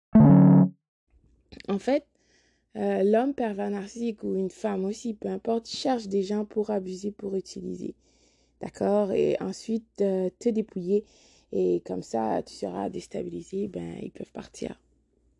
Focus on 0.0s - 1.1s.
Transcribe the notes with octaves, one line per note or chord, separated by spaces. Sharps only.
D3 F#3 A3 C#4